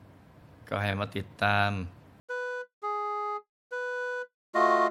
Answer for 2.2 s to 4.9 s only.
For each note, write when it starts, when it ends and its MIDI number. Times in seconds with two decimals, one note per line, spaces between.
2.29 2.61 71
2.83 3.37 68
3.72 4.22 71
4.55 4.87 57
4.55 4.87 65
4.55 4.87 66
4.55 4.87 75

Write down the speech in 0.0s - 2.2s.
ก็ให้มาติดตาม